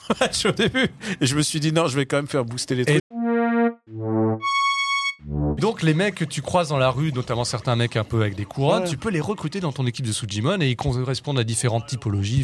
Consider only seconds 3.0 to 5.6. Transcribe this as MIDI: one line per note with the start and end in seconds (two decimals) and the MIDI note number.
3.13 3.67 58
3.89 4.33 45
4.42 5.09 85
5.21 5.51 38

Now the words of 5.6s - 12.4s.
donc les mecs que tu croises dans la rue, notamment certains mecs un peu avec des couronnes, Ouais. tu peux les recruter dans ton équipe de Sujimon et ils correspondent à différentes typologies